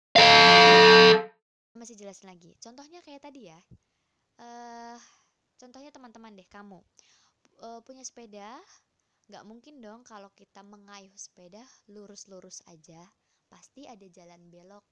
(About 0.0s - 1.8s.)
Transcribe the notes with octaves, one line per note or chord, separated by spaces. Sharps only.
A4 F5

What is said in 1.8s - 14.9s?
masih jelasin lagi. Contohnya kayak tadi ya. Uh, contohnya teman-teman deh, kamu uh, punya sepeda, nggak mungkin dong kalau kita mengayuh sepeda lurus-lurus aja pasti ada jalan belok